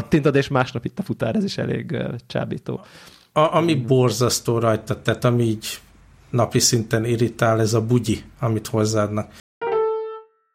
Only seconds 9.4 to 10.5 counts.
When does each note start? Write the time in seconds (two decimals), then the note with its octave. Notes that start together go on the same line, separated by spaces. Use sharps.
9.61 A#4
9.67 G4
9.72 A4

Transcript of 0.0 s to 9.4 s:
kattintad, és másnap itt a futár, ez is elég csábító. A, ami borzasztó rajta, tehát ami így napi szinten irritál ez a bugyi, amit hozzáadnak.